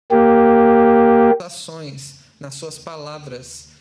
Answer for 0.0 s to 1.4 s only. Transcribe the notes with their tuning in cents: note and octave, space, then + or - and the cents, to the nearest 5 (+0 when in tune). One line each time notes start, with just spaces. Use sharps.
A#3 +0 G4 +0